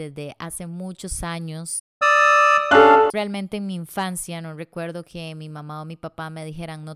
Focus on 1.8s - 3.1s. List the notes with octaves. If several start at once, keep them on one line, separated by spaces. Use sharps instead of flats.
D5 D#6 E6
C#4 D4 A4 F5 F#6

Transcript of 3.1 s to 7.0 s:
Realmente en mi infancia no recuerdo que mi mamá o mi papá me dijeran no